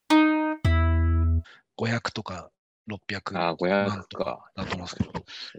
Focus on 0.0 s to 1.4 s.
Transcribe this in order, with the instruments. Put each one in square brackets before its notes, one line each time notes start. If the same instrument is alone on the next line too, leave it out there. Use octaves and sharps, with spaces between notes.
[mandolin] D#4
[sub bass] E2 [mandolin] E4